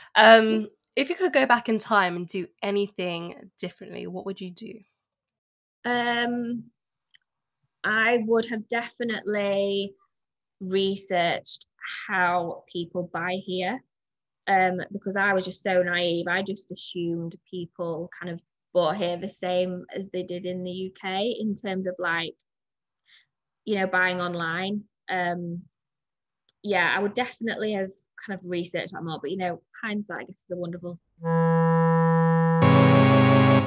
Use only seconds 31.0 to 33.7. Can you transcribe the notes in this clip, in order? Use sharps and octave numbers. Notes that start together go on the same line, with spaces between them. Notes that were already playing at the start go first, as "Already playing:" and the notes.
E3
G#2 C3 C#5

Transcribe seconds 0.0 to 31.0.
Um, if you could go back in time and do anything differently, what would you do? Um, I would have definitely researched how people buy here um, because I was just so naive. I just assumed people kind of bought here the same as they did in the UK in terms of like, you know, buying online. Um, yeah, I would definitely have kind of researched that more. But you know, hindsight, is the wonderful